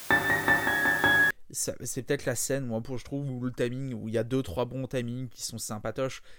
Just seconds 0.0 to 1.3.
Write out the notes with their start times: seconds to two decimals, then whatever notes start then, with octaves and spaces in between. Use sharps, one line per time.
0.11 A6
0.30 A#6
0.48 A6
0.67 G#6
0.85 A6
1.04 G#6